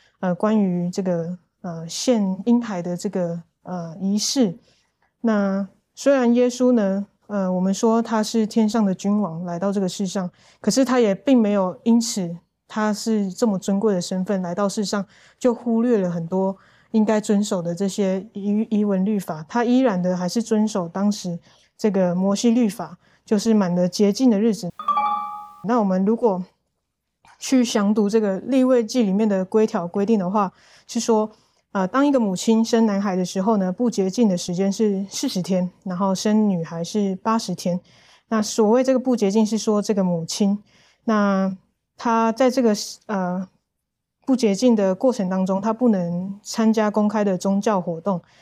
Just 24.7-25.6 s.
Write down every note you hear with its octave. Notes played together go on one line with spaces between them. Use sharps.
D#6
D6
G#5
D#6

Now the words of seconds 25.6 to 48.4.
那我们如果去详读这个立位记里面的规条规定的话，是说，呃，当一个母亲生男孩的时候呢，不洁净的时间是四十天，然后生女孩是八十天。那所谓这个不洁净，是说这个母亲，那她在这个呃。不洁净的过程当中，他不能参加公开的宗教活动。